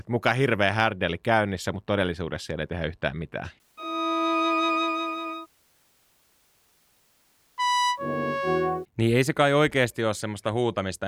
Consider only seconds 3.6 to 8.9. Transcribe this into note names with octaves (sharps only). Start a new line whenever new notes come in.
E4 D#6
B5
G1 D#2 C#5
E2 F#4